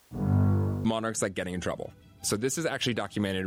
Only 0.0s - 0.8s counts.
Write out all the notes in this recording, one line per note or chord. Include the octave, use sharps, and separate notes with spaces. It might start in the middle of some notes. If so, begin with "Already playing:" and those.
G1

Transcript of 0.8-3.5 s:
monarchs like getting in trouble. So this is actually documented